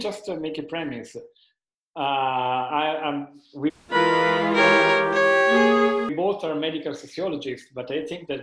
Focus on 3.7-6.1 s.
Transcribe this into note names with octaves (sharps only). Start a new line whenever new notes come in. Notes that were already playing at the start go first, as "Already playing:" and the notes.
E3 G#3 F4 A#4 B4 B5
G4 A#4 C#5
C#5
A#3 G#4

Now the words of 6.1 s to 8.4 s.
both are medical sociologists, but I think that